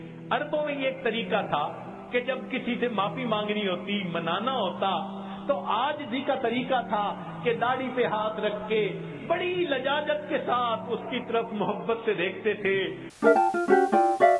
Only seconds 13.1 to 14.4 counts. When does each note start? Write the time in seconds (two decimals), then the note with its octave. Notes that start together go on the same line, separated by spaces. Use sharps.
13.22 D4 A4 A#4 E5
13.35 F4 G5 A5
13.54 F4
13.68 C#4 F#4 G4
13.92 E4 F4 D5 G5
14.20 F#4 D5 E5 F5